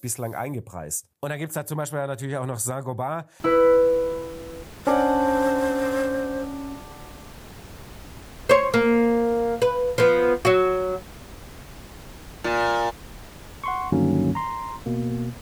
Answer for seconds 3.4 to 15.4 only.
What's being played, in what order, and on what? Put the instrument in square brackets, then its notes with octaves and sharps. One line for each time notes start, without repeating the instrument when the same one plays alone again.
[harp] E4 B4
[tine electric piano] C#4 [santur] D4 D5 F#5 [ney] C5
[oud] C5 C#5
A#3
B4
F3 B3
F#3 F#4
[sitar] A#2
[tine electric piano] F#5 C6 C#6
G2 D3 D#3 F#3 A#3 C#4
A#5 C6
B2 A#3